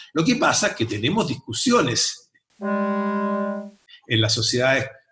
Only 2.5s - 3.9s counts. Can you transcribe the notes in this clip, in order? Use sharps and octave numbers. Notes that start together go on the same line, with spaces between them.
G3 G#3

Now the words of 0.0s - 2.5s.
Lo que pasa es que tenemos discusiones